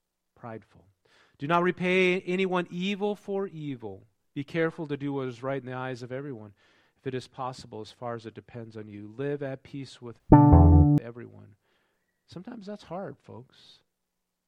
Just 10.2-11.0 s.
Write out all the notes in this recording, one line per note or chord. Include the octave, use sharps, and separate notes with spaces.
B2 D3 D4
E2
D3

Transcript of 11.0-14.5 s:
everyone. Sometimes that's hard, folks.